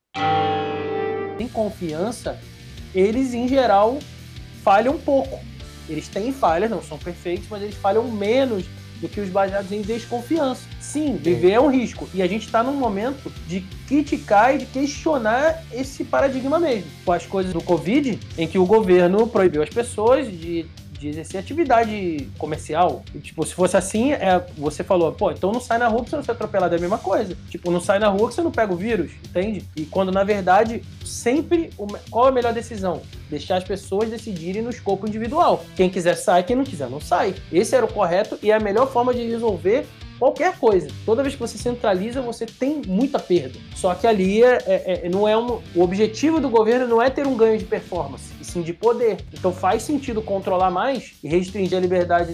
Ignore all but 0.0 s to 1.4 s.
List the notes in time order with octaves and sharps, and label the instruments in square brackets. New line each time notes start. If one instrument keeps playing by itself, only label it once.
[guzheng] G2 D#3 [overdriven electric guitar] A4 G5
[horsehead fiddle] G4